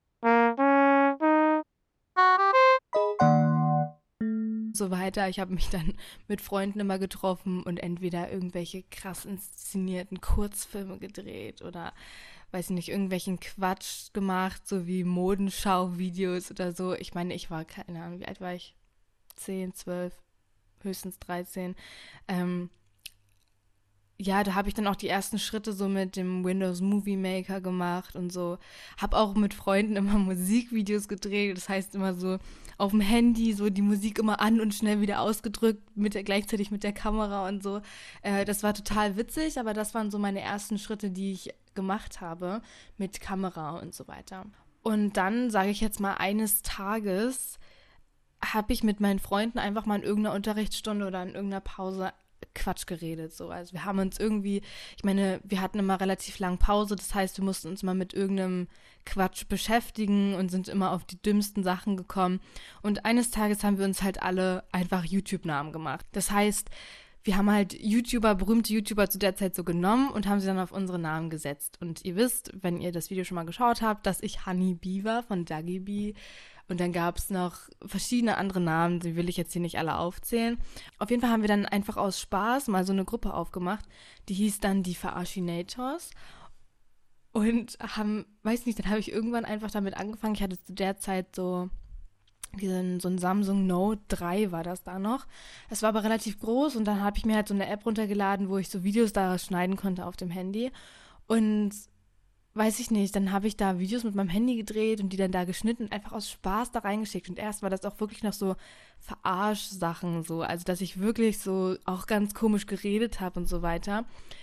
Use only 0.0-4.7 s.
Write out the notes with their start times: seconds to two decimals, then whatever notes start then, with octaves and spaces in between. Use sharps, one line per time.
0.24 A#3
0.59 C#4
1.22 D#4
2.17 F#4
2.38 G4
2.53 C5
2.93 G#4 D#5 B5
3.19 D#3 A#3 D5 F#5 C6
4.21 A3